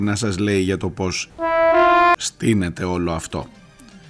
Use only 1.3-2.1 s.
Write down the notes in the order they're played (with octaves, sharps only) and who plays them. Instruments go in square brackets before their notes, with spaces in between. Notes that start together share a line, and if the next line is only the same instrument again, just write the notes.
[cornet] E4
F4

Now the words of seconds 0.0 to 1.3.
να σας λέει για το πώς